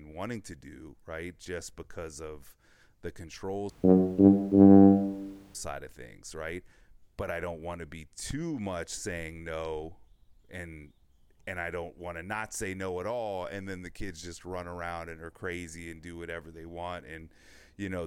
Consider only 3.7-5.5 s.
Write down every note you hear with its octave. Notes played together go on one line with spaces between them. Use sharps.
F#2
G2
G2